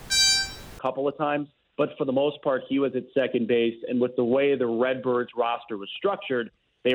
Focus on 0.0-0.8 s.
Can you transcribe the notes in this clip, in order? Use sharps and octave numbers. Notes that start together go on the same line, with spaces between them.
G5